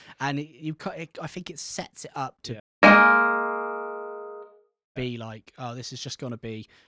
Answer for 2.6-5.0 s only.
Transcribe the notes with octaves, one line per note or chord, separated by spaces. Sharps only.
G#3 A#3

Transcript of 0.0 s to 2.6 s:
And it, you, it, I think it sets it up to yeah.